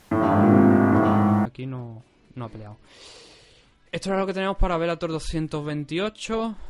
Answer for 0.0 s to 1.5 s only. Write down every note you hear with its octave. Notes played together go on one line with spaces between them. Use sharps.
A2
G2
G#2
A#2
C3
A2
G#2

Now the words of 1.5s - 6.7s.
aquí no, no ha peleado. Esto era lo que tenemos para Velator 228.